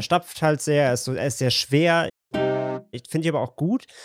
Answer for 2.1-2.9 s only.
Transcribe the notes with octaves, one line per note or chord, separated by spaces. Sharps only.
C3 G3 D#4 G4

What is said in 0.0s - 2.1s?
Er stapft halt sehr, er ist, so, er ist sehr schwer.